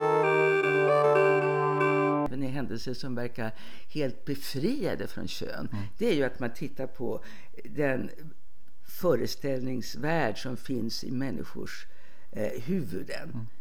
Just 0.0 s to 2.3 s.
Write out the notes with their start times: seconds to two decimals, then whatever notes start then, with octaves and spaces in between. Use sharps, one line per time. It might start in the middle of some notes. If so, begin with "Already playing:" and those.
Already playing: D#3 A4
0.23 G4
0.63 D3 G4
0.89 D5
1.04 A4
1.15 G4
1.41 G4
1.80 G4